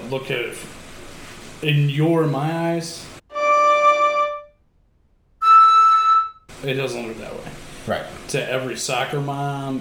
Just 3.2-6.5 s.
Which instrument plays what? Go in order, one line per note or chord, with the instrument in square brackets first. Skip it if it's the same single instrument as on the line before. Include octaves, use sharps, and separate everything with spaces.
[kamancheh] D5 D6
[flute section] E6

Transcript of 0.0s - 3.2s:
look at it. In your my eyes,